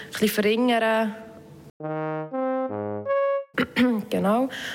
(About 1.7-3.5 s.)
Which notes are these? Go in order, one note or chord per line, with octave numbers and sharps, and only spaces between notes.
D#3
C4
G#2
C#5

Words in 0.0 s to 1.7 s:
ein verringern